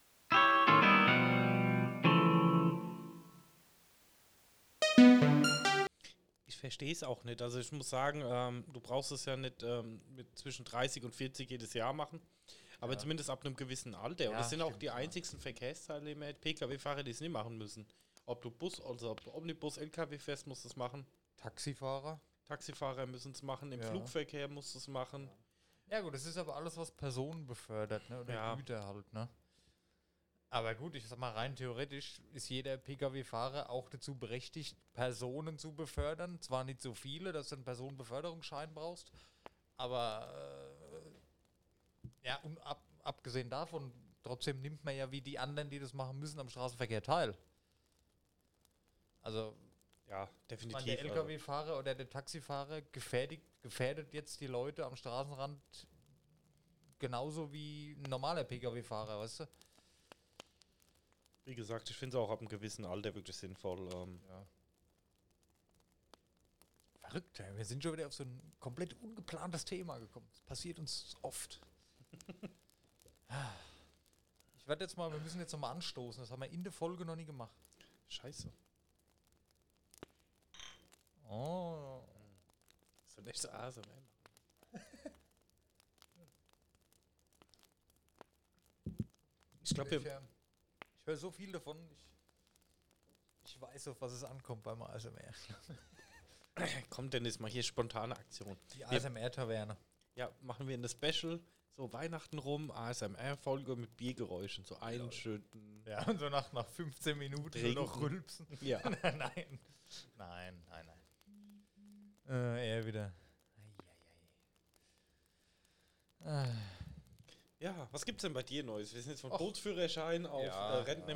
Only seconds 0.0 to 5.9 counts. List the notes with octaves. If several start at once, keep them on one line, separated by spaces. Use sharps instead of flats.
E4 G4 C#5
A2 D#3 C#4 F4 A4
G3 A#3 B3 D#4 E4
B2 F3 G3 F5 F#5
C#3 E3 F3 A3
D#5
B3
D3
F6
G4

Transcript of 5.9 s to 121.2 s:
Ich verstehe es auch nicht. Also ich muss sagen, ähm, du brauchst es ja nicht ähm, mit zwischen 30 und 40 jedes Jahr machen, aber Ja. zumindest ab einem gewissen Alter. und Ja, das sind auch die einzigsten Verkehrsteilnehmer, Pkw-Fahrer, die es nicht machen müssen. Ob du Bus, also ob du Omnibus, LKW fährst, musst du es machen. Taxifahrer? Taxifahrer müssen es machen, im Ja. Flugverkehr musst du es machen. Ja gut, das ist aber alles, was Personen befördert, ne? Oder. Güter halt, ne? Aber gut, ich sag mal, rein theoretisch ist jeder Pkw-Fahrer auch dazu berechtigt, Personen zu befördern. Zwar nicht so viele, dass du einen Personenbeförderungsschein brauchst, aber äh, ja, und ab, abgesehen davon, trotzdem nimmt man ja wie die anderen, die das machen müssen, am Straßenverkehr teil. Also Ja, ich meine, definitiv. der also. LKW-Fahrer oder der Taxifahrer gefährdet, gefährdet jetzt die Leute am Straßenrand genauso wie ein normaler Pkw-Fahrer, weißt du? Wie gesagt, ich finde es auch ab einem gewissen Alter wirklich sinnvoll. Ähm, Ja. Verrückt, ey. wir sind schon wieder auf so ein komplett ungeplantes Thema gekommen. Das passiert uns oft. Ich werde jetzt mal, wir müssen jetzt noch mal anstoßen. Das haben wir in der Folge noch nie gemacht. scheiße. Oh. So nicht so ASMR. Ich glaube, wir, ich höre so viel davon. Ich, ich weiß, auf was es ankommt beim ASMR. kommt Dennis mal hier spontane Aktion. Die ASMR-Taverne. Ja, machen wir eine Special, so Weihnachten rum, ASMR-Folge mit Biergeräuschen, so einschütten. Ja, und so nach, nach 15 Minuten nur noch rülpsen. Ja. nein, nein, nein, nein. Äh, er wieder. Ja, was gibt's denn bei dir Neues? Wir sind jetzt von Och. Bootsführerschein auf Ja, äh, Renten ja.